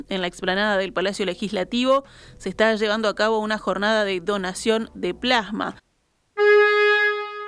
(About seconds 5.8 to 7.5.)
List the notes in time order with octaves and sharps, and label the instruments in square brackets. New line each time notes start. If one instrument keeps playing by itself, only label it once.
[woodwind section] G#4